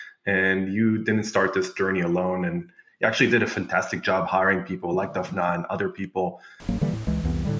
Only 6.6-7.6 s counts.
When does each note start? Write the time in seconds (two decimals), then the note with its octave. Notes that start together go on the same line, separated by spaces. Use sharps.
6.69 A1 F#3 A#3
6.81 D3 E3 G3 A#3
6.93 A2
7.07 C#2 E3 G#3
7.23 C2 F2 E3 B3
7.45 A2 D3 G3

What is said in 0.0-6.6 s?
And you didn't start this journey alone. And you actually did a fantastic job hiring people like Dafna and other people